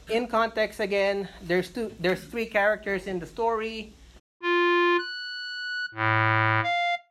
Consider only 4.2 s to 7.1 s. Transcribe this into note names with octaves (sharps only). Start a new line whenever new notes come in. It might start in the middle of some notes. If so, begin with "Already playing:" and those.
F4
F#6
A2
F5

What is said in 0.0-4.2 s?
in context again, there's two there's three characters in the story.